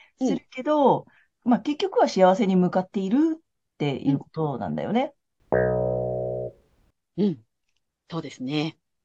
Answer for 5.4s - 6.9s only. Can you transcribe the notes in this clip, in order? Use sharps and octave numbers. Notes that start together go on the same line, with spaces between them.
B1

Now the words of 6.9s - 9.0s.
うん。そうですね。